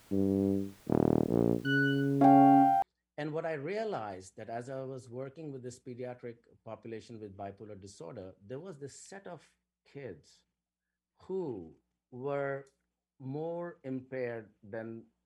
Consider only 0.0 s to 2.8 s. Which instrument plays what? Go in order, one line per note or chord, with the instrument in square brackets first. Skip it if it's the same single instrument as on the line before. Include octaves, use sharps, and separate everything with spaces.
[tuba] G2
D#1
A#1
[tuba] C#3 [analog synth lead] F#6
[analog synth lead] C#4 [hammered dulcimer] F5 G5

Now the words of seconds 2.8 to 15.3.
And what I realized that as I was working with this pediatric population with bipolar disorder, there was this set of kids who were more impaired than